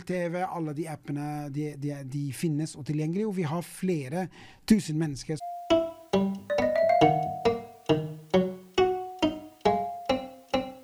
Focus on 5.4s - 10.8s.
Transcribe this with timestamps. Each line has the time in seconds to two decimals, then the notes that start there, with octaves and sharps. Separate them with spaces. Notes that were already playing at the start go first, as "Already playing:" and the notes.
Already playing: F5
5.71 E4
6.14 G3
6.50 D5
6.58 B3 D#5
6.76 E5
6.89 F5
7.02 D#3 F#5
7.46 A#3
7.90 D#3
8.34 F#3
8.78 F#4 F#5
9.23 D#4
9.66 G#3 F5
10.10 C4
10.54 C4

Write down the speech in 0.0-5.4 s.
TV. Alle de appene de, de, de finnes og tilgjengelig, og vi har flere tusen mennesker